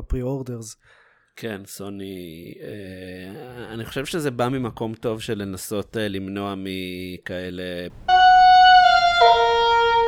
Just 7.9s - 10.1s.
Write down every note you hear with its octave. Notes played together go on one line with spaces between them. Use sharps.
F#5
F5
A#4